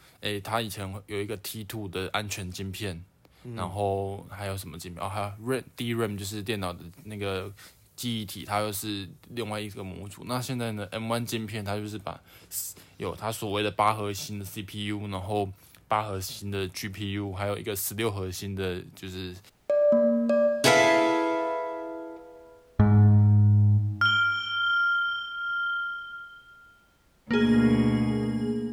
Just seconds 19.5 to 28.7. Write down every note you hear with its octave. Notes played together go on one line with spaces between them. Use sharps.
D5
A#3
D5
E4 G#4 A4 B4 E5 F5
G#2
F6 G7
D2 B2 A#3 G#4